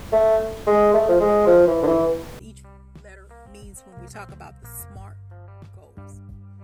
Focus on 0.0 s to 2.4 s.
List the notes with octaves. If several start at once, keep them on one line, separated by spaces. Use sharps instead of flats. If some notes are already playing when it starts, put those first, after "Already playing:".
A3
G#3
A3
F3
G#3
F3
E3
D3
E3